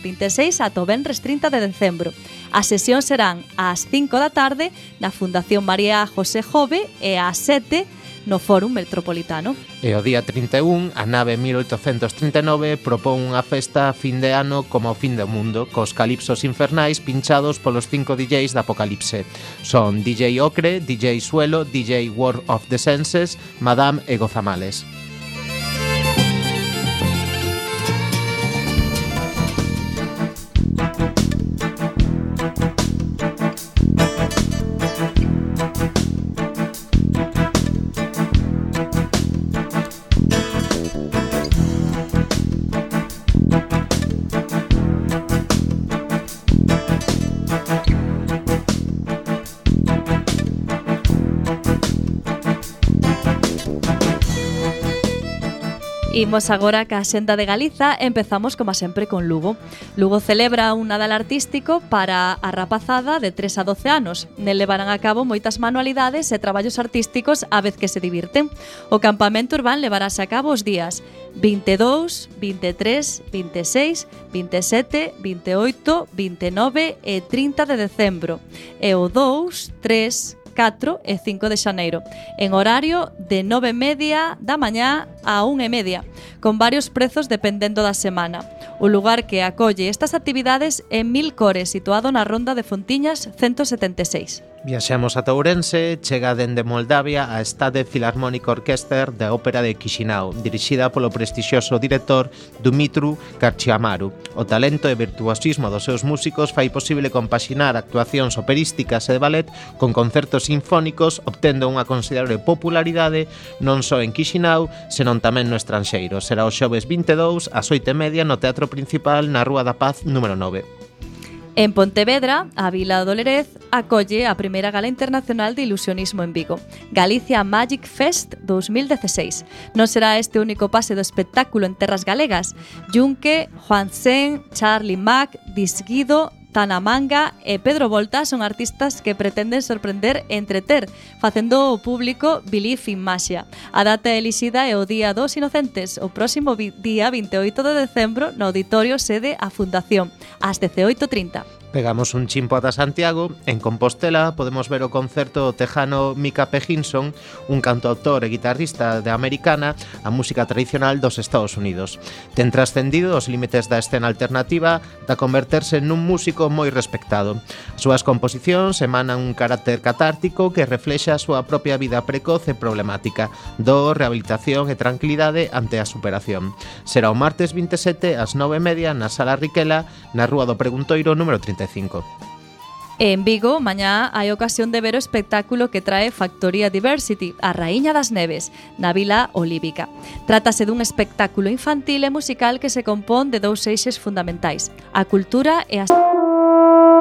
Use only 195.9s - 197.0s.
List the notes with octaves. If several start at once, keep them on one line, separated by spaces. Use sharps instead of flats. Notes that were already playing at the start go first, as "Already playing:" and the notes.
Already playing: F4
E4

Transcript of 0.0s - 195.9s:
26 ata o venres 30 de decembro. As sesións serán ás 5 da tarde na Fundación María José Jove e ás 7 no Fórum Metropolitano. E o día 31, a nave 1839 propón unha festa fin de ano como o fin do mundo, cos calipsos infernais pinchados polos cinco DJs da Apocalipse. Son DJ Ocre, DJ Suelo, DJ World of the Senses, Madame e Gozamales. Imos agora ca Xenda de Galiza. Empezamos, como sempre, con Lugo. Lugo celebra un Nadal artístico para a rapazada de 3 a 12 anos. Nel levarán a cabo moitas manualidades e traballos artísticos a vez que se divirten O campamento urbán levarase a cabo os días 22, 23, 26, 27, 28, 29 e 30 de decembro. E o 2, 3, 4 e 5 de xaneiro, en horario de 9 e media da mañá a 1 e media, con varios prezos dependendo da semana. O lugar que acolle estas actividades é Mil Cores, situado na Ronda de Fontiñas 176. Viaxamos ata Ourense, chega dende Moldavia a Estade Filarmónico Orchestra da Ópera de Chisinau, dirixida polo prestixioso director Dumitru Karchiamaru. O talento e virtuosismo dos seus músicos fai posible compaxinar actuacións operísticas e de ballet con concertos sinfónicos, obtendo unha considerable popularidade non só en Chisinau, senón tamén no estranxeiro. Será o xoves 22 ás 8:30 no Teatro Principal na Rúa da Paz número 9. En Pontevedra, a Vila do Lerez acolle a primeira gala internacional de ilusionismo en Vigo, Galicia Magic Fest 2016. Non será este único pase do espectáculo en terras galegas. Junque, Juan Sen, Charlie Mack, Disguido Tanamanga e Pedro Volta son artistas que pretenden sorprender e entreter, facendo o público Belief in Masia. A data elixida é o Día dos Inocentes, o próximo día 28 de decembro no Auditorio Sede a Fundación, ás 18.30. Pegamos un chimpo ata Santiago, en Compostela podemos ver o concerto tejano Mika Pejinson, un cantautor e guitarrista de americana a música tradicional dos Estados Unidos. Ten trascendido os límites da escena alternativa da converterse nun músico moi respectado. As súas composicións emanan un carácter catártico que reflexa a súa propia vida precoz e problemática, do, rehabilitación e tranquilidade ante a superación. Será o martes 27 ás 9:30 na Sala Riquela, na Rúa do Preguntoiro número 30. 45. En Vigo, mañá hai ocasión de ver o espectáculo que trae Factoría Diversity, a Raíña das Neves, na Vila Olívica. Trátase dun espectáculo infantil e musical que se compón de dous eixes fundamentais, a cultura e a